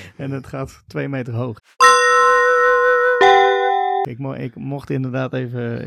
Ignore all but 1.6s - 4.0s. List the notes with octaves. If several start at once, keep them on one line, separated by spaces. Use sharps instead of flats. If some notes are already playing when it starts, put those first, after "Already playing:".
B4 C6 E6 A#6
G4 F#5 G5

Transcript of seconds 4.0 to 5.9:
Ik, mo ik mocht inderdaad even.